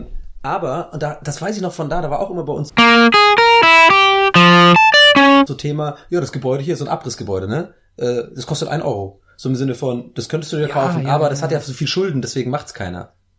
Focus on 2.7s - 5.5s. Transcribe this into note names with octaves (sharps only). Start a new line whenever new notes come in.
A#3
G#4
A#4
E4
G4
F3
A5
D5
C#4